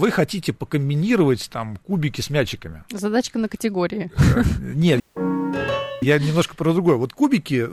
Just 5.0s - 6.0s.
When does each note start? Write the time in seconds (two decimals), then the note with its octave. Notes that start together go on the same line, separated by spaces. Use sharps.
5.16 D#3 F#3 C#4 A#4
5.53 E1 A#3 G#4 A4 C#5
5.68 C#5 D5 E7 F#7